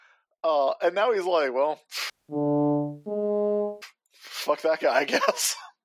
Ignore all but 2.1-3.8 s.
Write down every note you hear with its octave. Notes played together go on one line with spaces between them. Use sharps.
D3
G#3